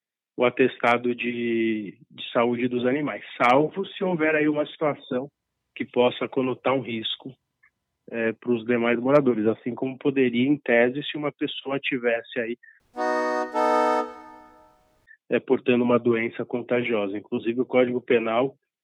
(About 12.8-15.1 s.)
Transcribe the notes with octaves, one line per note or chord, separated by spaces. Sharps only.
B3 D#4 F#4
B3 D#4 A4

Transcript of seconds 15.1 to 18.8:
é, portando uma doença contagiosa. Inclusive, o Código Penal